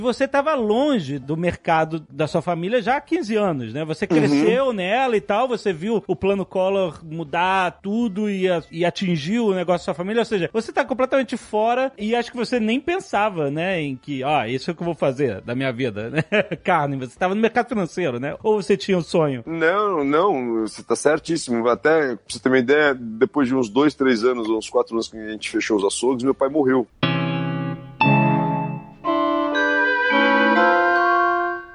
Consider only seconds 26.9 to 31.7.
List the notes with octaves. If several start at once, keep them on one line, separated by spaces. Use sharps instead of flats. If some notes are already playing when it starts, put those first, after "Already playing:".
C3 E3 C#4
C#3 E3 G#3 A5
D4 E4 C6
G#4 B4 G6
A3 C#4 D#4 E4
F4 C5 A5 E6
C#6